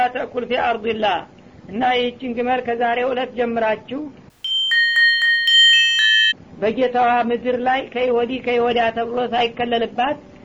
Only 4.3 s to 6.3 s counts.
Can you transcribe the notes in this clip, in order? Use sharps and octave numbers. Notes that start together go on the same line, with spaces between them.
G7
A#6
A#6
A#6
G7
E7
A6